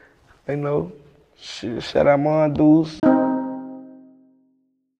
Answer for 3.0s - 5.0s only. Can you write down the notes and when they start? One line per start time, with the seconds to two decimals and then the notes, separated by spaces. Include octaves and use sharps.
3.03 C4 D#4